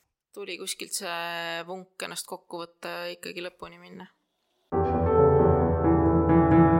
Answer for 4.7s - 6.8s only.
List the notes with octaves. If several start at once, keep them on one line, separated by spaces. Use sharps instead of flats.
E2 G4
E2
A4
C#3
E2 G4
E2
E3
E3
E3
E3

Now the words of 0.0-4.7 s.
tuli kuskilt see vunk ennast kokku võtta ja ikkagi lõpuni minna.